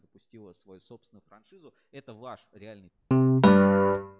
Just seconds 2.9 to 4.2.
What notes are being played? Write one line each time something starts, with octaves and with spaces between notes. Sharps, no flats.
C3
G2 B4 D5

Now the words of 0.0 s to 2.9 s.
запустила свою собственную франшизу. Это ваш реальный